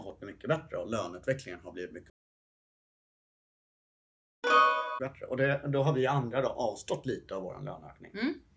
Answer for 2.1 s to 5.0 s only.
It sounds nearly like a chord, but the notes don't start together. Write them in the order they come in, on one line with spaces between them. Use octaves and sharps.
B4 C#5 D#5 C#6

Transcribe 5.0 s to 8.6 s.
bättre. Och det, då har vi andra då avstått lite av vår löneökning.